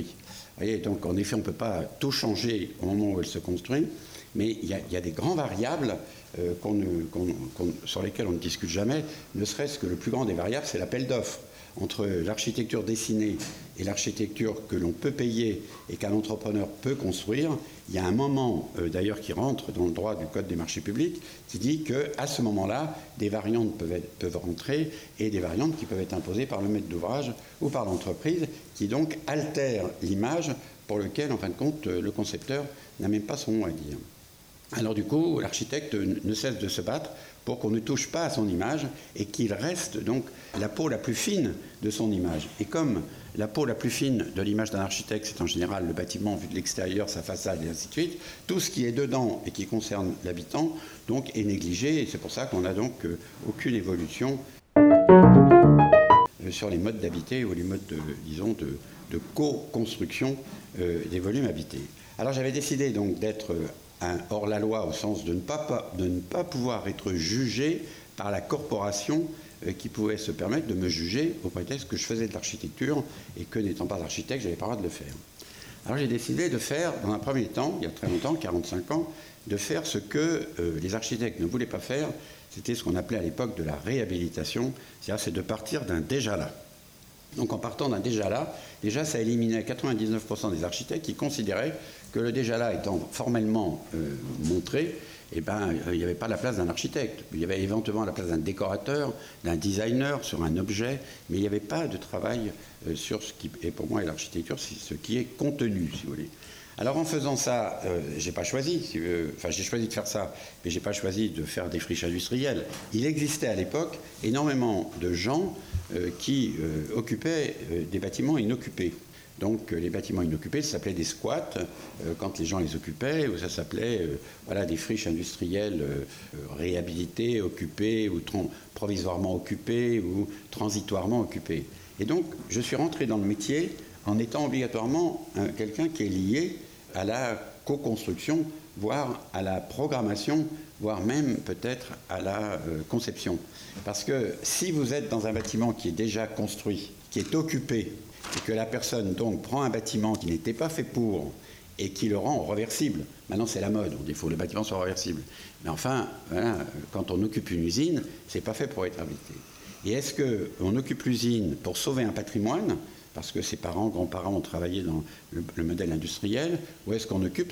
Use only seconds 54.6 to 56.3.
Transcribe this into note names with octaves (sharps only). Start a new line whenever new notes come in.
D4
E5
F#3
B1
C#3
F4
D2
G#5
D#5
B5